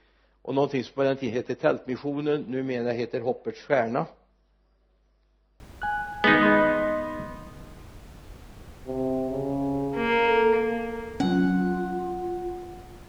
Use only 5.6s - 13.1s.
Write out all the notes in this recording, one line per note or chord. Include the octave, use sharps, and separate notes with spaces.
G#5 F#6
D#3 G#3 B3 D#4
D#5 B5 C6
C3
C#3
A#3
A4
F#3 C#4 F4 F#5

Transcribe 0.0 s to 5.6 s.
Och någonting som på den tiden hette Tältmissionen numera heter Hoppets stjärna